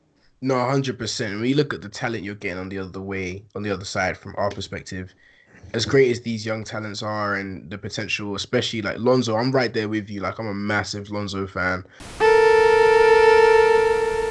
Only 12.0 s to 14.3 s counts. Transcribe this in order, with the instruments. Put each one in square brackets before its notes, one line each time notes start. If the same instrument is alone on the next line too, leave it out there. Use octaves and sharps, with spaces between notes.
[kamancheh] A4 A#4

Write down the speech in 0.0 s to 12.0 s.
No, hundred percent. When you look at the talent you're getting on the other way, on the other side, from our perspective, as great as these young talents are and the potential, especially like Lonzo, I'm right there with you. Like I'm a massive Lonzo fan.